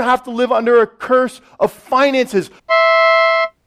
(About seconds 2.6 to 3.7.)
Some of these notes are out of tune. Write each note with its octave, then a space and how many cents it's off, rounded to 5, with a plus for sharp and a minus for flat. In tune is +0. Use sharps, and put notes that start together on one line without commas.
E5 -5 C6 +5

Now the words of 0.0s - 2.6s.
have to live under a curse of finances.